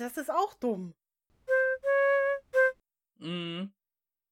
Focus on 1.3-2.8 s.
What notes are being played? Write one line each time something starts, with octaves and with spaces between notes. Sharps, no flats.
C5
C#5
C5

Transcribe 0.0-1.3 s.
Das ist auch dumm.